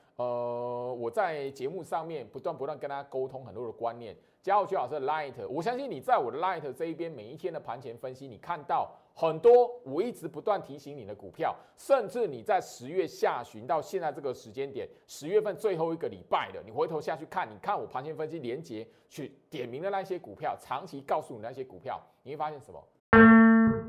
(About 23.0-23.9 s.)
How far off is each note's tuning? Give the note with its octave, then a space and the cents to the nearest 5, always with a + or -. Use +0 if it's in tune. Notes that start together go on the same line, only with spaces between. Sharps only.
A3 +35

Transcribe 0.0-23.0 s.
呃，我在节目上面不断不断跟大家沟通很多的观念。加入徐老师的 Light，我相信你在我的 Light 这一边每一天的盘前分析，你看到很多我一直不断提醒你的股票，甚至你在十月下旬到现在这个时间点，十月份最后一个礼拜的，你回头下去看，你看我盘前分析连接去点名的那些股票，长期告诉你那些股票，你会发现什么